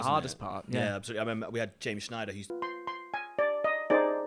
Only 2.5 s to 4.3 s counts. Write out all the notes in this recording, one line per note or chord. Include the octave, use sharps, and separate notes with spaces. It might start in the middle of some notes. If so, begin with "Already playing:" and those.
Already playing: F4 B4
C6
C6
G#5
D5
D#5
D#4 G#4 C5 D5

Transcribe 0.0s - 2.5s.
hardest it? part. Yeah. yeah, absolutely. I remember we had James Schneider, who used